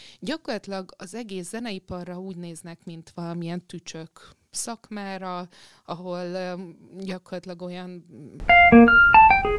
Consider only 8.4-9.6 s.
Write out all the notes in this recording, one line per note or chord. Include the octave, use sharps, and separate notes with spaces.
F5
A#3
F6
A5
G5
G#4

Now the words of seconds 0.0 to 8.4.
gyakorlatilag az egész zeneiparra úgy néznek, mint valamilyen tücsök szakmára, ahol gyakorlatilag olyan